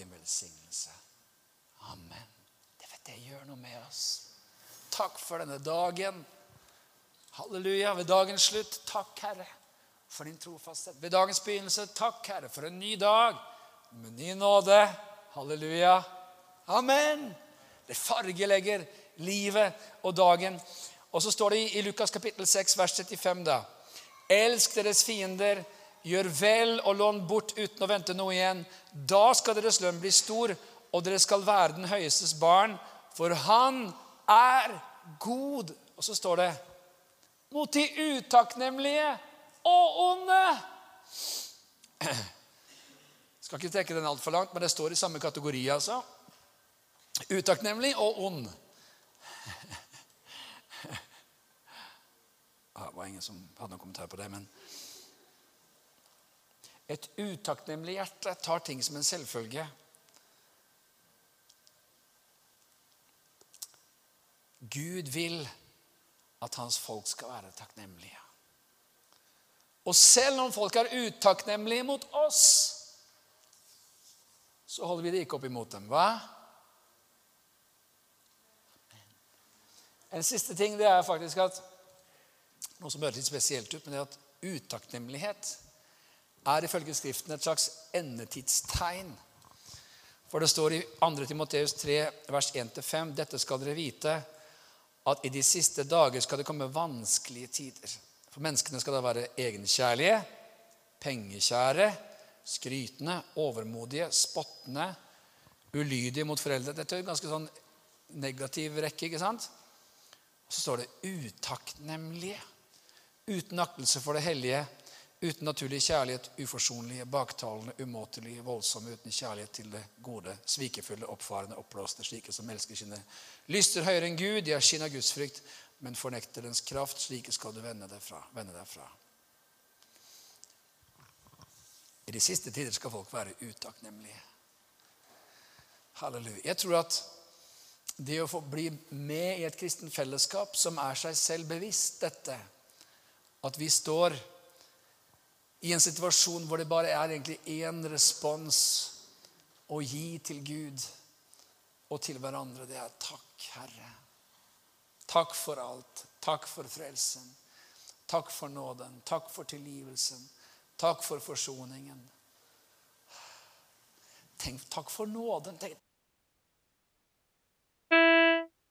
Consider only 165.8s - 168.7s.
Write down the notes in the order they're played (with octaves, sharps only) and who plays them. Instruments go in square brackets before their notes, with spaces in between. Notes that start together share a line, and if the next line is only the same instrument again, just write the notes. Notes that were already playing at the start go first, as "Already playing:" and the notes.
[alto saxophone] E4